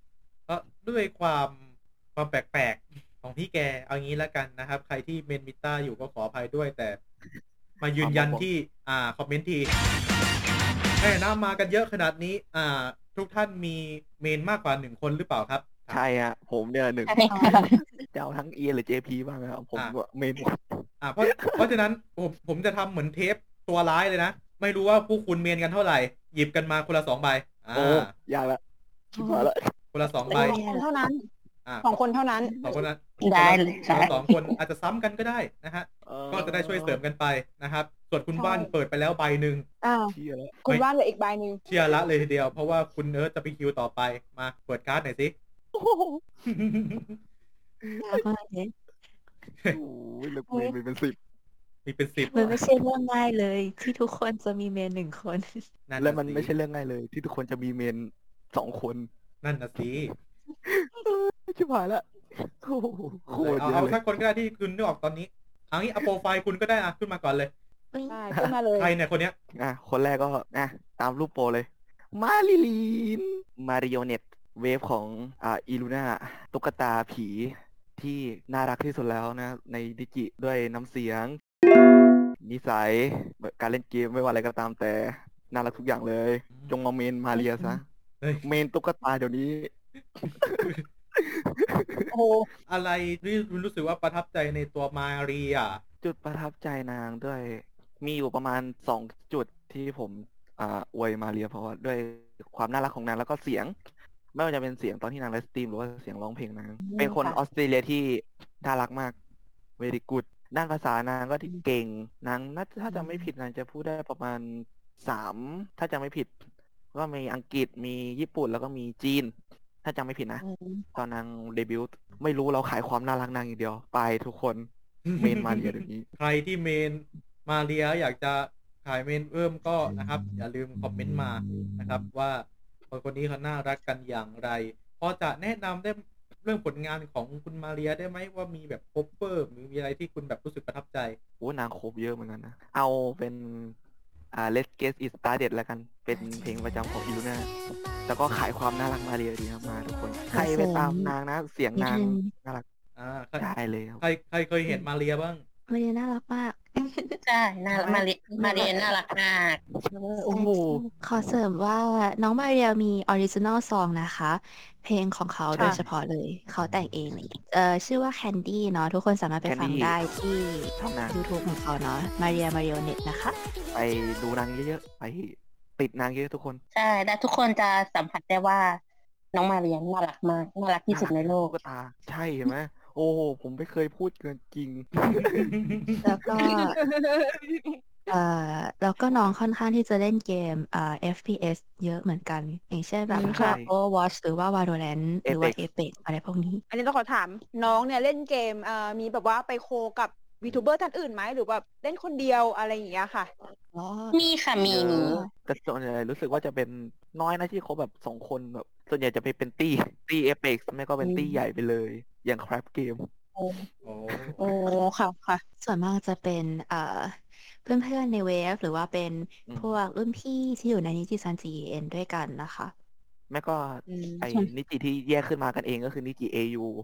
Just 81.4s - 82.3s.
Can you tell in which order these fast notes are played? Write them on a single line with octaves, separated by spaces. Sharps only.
F4 G4 E5 B3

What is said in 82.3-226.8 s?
นิสัยแบบการเล่นเกมไม่ว่าอะไรก็ตามแต่น่ารักทุกอย่างเลยจงมาเมนมาเรียซะเฮ้ยเมนตุ๊กตาเดี๋ยวนี้โอ้โหอะไรที่คุณรู้สึกว่าประทับใจในตัวมาเรียจุดประทับใจนางด้วยมีอยู่ประมาณสองจุดที่ผมอ่าอวยมาเรียเพราะว่าด้วยความน่ารักของนางแล้วก็เสียงไม่ว่าจะเป็นเสียงตอนที่นางไลฟ์สตรีมหรือว่าเสียงร้องเพลงนาง เป็นคนออสเตรเลียที่น่ารักมาก very good ด้านภาษานางก็ที่เก่งนางน่าจะถ้าจำไม่ผิดนางจะพูดได้ประมาณสามถ้าจำไม่ผิดก็มีอังกฤษมีญี่ปุ่นแล้วก็มีจีนถ้าจำไม่ผิดนะตอนนางเดบิวต์ไม่รู้เราขายความน่ารักนางอย่างเดียว ไปทุกคนเมนมาเรียเดี๋ยวนี้ ใครที่เมนมาเรียอยากจะขายเมนเพิ่มก็นะครับ อย่าลืมคอมเมนต์มานะครับว่าคนคนนี้เขาน่ารักกันอย่างไรพอจะแนะนำได้ เรื่องผลงานของคุณมาเรียได้ไหมว่ามีแบบ cover หรือมีอะไรที่คุณแบบรู้สึกประทับใจ โอ้นางครบเยอะเหมือนกันนะเอาเป็น อ่า Let's Get It Started แล้วกันเป็นเพลงประจำของอิลูน่า แล้วก็ขายความน่ารักมาเรียดีครับมาทุกคน ใครไปตามนางนะ เสียงนางนิดนึงน่ารักอ่าใครได้เลยครับใครใครเคยเห็นมาเรียบ้างมาเรียน่ารักมากใช่น่ารักมาเรียมาเรียน่ารักมากโอ้โหขอเสริมว่า น้องมาเรียมี original song นะคะ เพลงของเขาค่ะโดยเฉพาะเลย เขาแต่งเองเลยเอ่อชื่อว่า Candy เนาะทุกคนสามารถไปฟัง Candy ได้ที่ ช่องนาง YouTube ของเขาเนาะ Maria Marionette นะคะ ไปดูนางเยอะๆไปติดนางเยอะทุกคน ใช่และทุกคนจะสัมผัสได้ว่าน้องมาเรียน่ารักมากน่ารักที่สุดในโลกตุ๊กตาใช่เห็นไหมโอ้โหผมไม่เคยพูดเกินจริงแล้วก็เอ่อ แล้วก็น้องค่อนข้างที่จะเล่นเกมเอ่อ FPS เยอะเหมือนกัน อย่างเช่นแบบอืมพวกใช่ Overwatch หรือว่า Valorant หรือว่า Apex Apex อะไรพวกนี้ อันนี้ต้องขอถาม น้องเนี่ยเล่นเกมเอ่อมีแบบว่าไปโคกับวีทูเบอร์ท่านอื่นไหมหรือแบบเล่นคนเดียวอะไรอย่างเงี้ยค่ะอ๋อมีค่ะมีเยมีอะแต่ส่วนใหญ่รู้สึกว่าจะเป็นน้อยนะที่เขาแบบสองคนแบบส่วนใหญ่จะไปเป็นตี้ ตี้ Apex ไม่ก็เป็นตี้ใหญ่ไปเลย อย่าง craft เกม โอ้โอ้ค่ะค่ะ ส่วนมากจะเป็นเอ่อ เพื่อนๆใน wave หรือว่าเป็น อืมพวกรุ่นพี่ที่อยู่ใน NIJISANJI EN ด้วยกันนะคะ แม่ก็ อืมไอ้นิจิที่แยกขึ้นมากันเองก็คือนิจิ AU